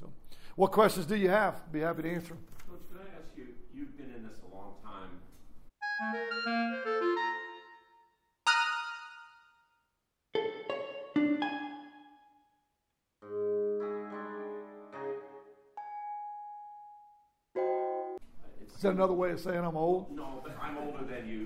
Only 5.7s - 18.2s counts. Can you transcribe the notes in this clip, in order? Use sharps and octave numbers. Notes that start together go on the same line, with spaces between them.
G#5
A3
A#4
F6
A#3
C5
A4
F4
A#5
A#5 D#6 F6 F#6
A4
C#5
D4
G#5
G#2
E4 F#4 G#4
G3 G#3 D4
C#3 D#4 F#4 G#4
G#5
E4 F#4 C5 D#5 G5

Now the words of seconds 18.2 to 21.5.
Is that another way of saying I'm old? No, but I'm older than you.